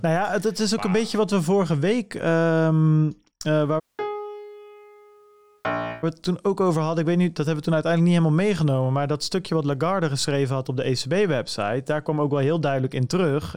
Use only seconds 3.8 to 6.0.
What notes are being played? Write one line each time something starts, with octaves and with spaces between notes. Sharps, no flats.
G#4
A#1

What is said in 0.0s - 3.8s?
Nou ja, het, het is ook een beetje wat we vorige week, um, uh, waar